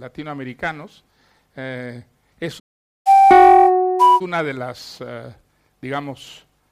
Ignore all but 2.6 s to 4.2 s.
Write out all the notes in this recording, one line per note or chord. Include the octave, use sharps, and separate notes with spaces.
G5
F#4
B5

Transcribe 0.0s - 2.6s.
latinoamericanos. es